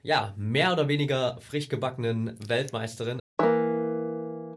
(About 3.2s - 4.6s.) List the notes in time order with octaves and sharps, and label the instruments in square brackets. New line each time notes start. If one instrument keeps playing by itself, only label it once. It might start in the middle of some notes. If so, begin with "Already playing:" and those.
[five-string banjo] E3 A#3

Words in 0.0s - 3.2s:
ja, mehr oder weniger frisch gebackenen Weltmeisterin,